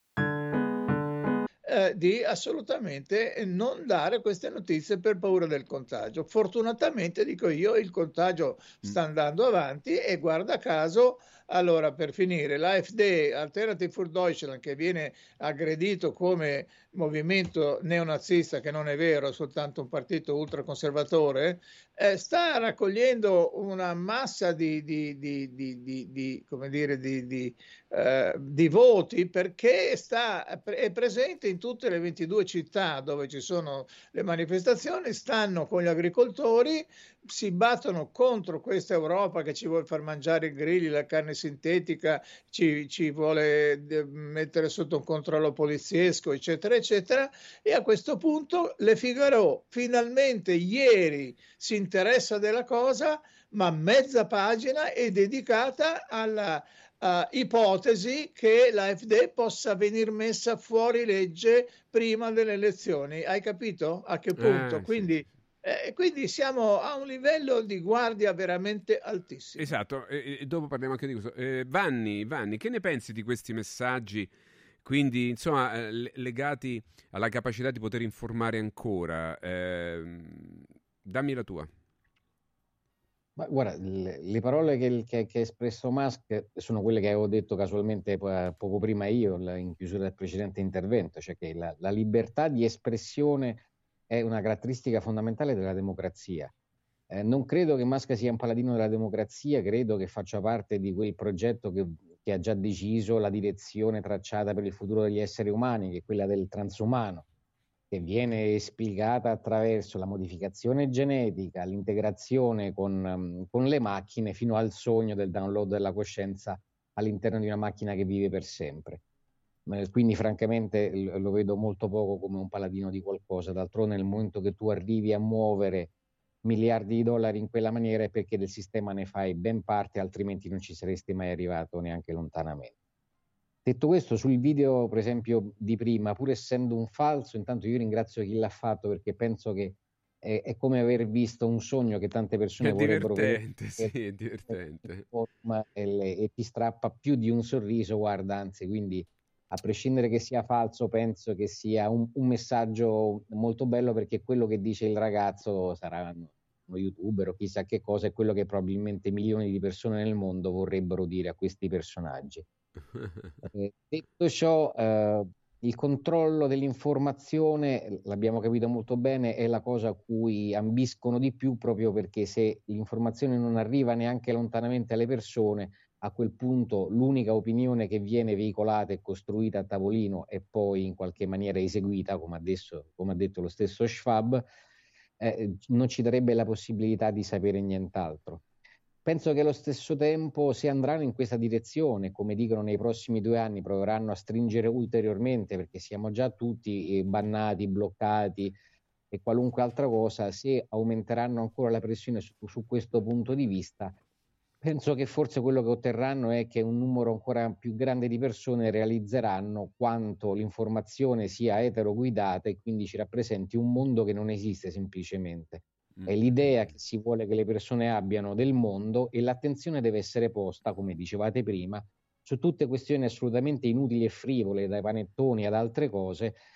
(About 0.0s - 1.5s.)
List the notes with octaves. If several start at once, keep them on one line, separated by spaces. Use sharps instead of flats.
D3 G#6
G#3 B3
D3
G#3 B3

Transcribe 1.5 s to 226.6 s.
eh, di assolutamente non dare queste notizie per paura del contagio. Fortunatamente, dico io, il contagio sta andando avanti e guarda caso, allora per finire, l'AfD, Alternative für Deutschland, che viene aggredito come movimento neonazista, che non è vero, è soltanto un partito ultraconservatore, eh, sta raccogliendo una massa di, di, di, di- come dire, di, di, eh, di voti perché sta, è presente in tutte le 22 città dove ci sono le manifestazioni, stanno con gli agricoltori, si battono contro questa Europa che ci vuole far mangiare i grilli, la carne sintetica, ci, ci vuole eh, mettere sotto un controllo poliziesco, eccetera, eccetera. E a questo punto Le Figaro finalmente ieri si interessa della cosa, ma mezza pagina è dedicata alla eh, ipotesi che l'AfD possa venir messa fuori legge prima delle elezioni. Hai capito a che punto? Eh, sì. Quindi, eh, quindi siamo a un livello di guardia veramente altissimo. Esatto, e, e dopo parliamo anche di questo. Eh, Vanni, Vanni, che ne pensi di questi messaggi? Quindi, insomma, eh, le- legati alla capacità di poter informare ancora. Ehm, dammi la tua. Ma guarda, le, le parole che, che- che ha espresso Musk sono quelle che avevo detto casualmente po- poco prima io in chiusura del precedente intervento, cioè che la, la libertà di espressione è una caratteristica fondamentale della democrazia. Eh, non credo che Musk sia un paladino della democrazia, credo che faccia parte di quel progetto che, che ha già deciso la direzione tracciata per il futuro degli esseri umani, che è quella del transumano che viene spiegata attraverso la modificazione genetica, l'integrazione con, ehm, con le macchine fino al sogno del download della coscienza all'interno di una macchina che vive per sempre. Eh, Quindi, francamente, lo vedo molto poco come un paladino di qualcosa. D'altronde, nel momento che tu arrivi a muovere miliardi di dollari in quella maniera è perché del sistema ne fai ben parte, altrimenti non ci saresti mai arrivato neanche lontanamente. Detto questo, sul video, per esempio, di prima, pur essendo un falso, intanto io ringrazio chi l'ha fatto perché penso che è, è come aver visto un sogno che tante persone È vorrebbero divertente, vedere sì, è divertente. forma e, le- e ti strappa più di un sorriso, guarda, anzi, quindi a prescindere che sia falso, penso che sia un, un messaggio molto bello perché quello che dice il ragazzo sarà uno youtuber o chissà che cosa, è quello che probabilmente milioni di persone nel mondo vorrebbero dire a questi personaggi. Eh, detto ciò, eh, il controllo dell'informazione, l'abbiamo capito molto bene, è la cosa a cui ambiscono di più proprio perché se l'informazione non arriva neanche lontanamente alle persone, a quel punto l'unica opinione che viene veicolata e costruita a tavolino e poi in qualche maniera eseguita, come, adesso, come ha detto lo stesso Schwab, eh, non ci darebbe la possibilità di sapere nient'altro. Penso che allo stesso tempo, se andranno in questa direzione, come dicono nei prossimi due anni, proveranno a stringere ulteriormente, perché siamo già tutti eh, bannati, bloccati e qualunque altra cosa, se aumenteranno ancora la pressione su, su questo punto di vista, penso che forse quello che otterranno è che un numero ancora più grande di persone realizzeranno quanto l'informazione sia eteroguidata e quindi ci rappresenti un mondo che non esiste semplicemente. Mm. È l'idea che si vuole che le persone abbiano del mondo e l'attenzione deve essere posta, come dicevate prima, su tutte questioni assolutamente inutili e frivole, dai panettoni ad altre cose,